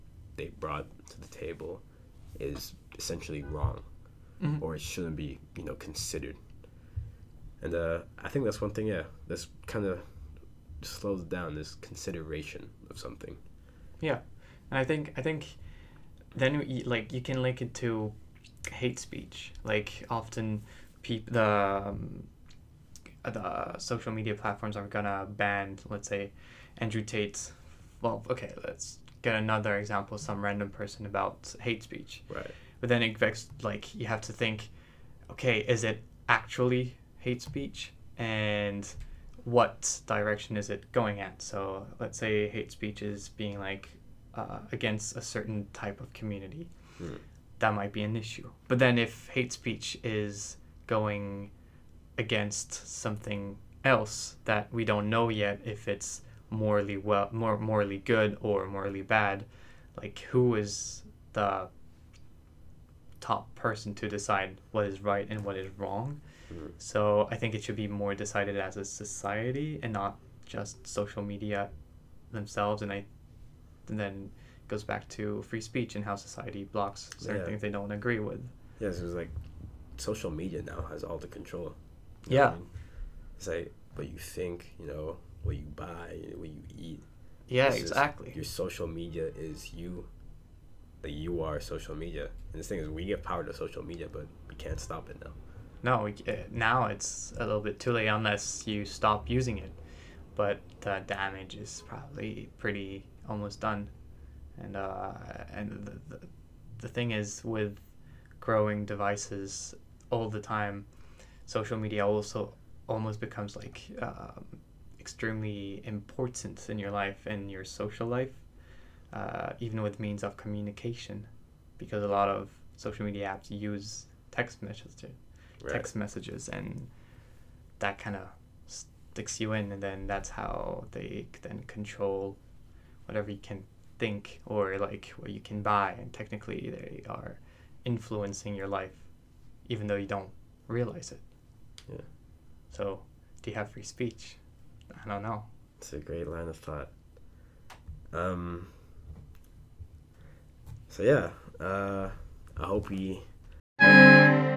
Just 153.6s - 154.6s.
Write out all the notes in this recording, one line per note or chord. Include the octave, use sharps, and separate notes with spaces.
D3 G3 C4 G#5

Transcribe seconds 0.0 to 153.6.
they brought to the table is essentially wrong, Mhm. or it shouldn't be, you know, considered. And uh, I think that's one thing, yeah, that's kind of slows down this consideration of something. Yeah, and I think I think then you, like you can link it to hate speech. Like often, peop- the um, the social media platforms are gonna ban, let's say, Andrew Tate. Well, okay, let's get another example. Some random person about hate speech, Right. but then it like you have to think, okay, is it actually hate speech and what direction is it going at? So let's say hate speech is being like uh, against a certain type of community. Hmm. That might be an issue. But then if hate speech is going against something else that we don't know yet if it's morally well more morally good or morally bad, like who is the top person to decide what is right and what is wrong? Mhm. So I think it should be more decided as a society and not just social media themselves. And I and then it goes back to free speech and how society blocks certain Yeah. things they don't agree with. Yeah, so it's like social media now has all the control. You Yeah. I mean? It's like what you think, you know, what you buy, what you eat. Yeah, It's just- exactly. Your social media is you. Like you are social media, and the thing is, we give power to social media, but we can't stop it now. No, uh, now it's a little bit too late unless you stop using it. But the damage is probably pretty almost done. And uh, and the, the, the thing is with growing devices all the time, social media also almost becomes like um, extremely important in your life and your social life, uh, even with means of communication, because a lot of social media apps use text messages Right. text messages and that kind of sticks you in, and then that's how they then control whatever you can think or like what you can buy, and technically they are influencing your life, even though you don't realize it. Yeah. So, do you have free speech? I don't know. It's a great line of thought. Um. So yeah, uh, I hope we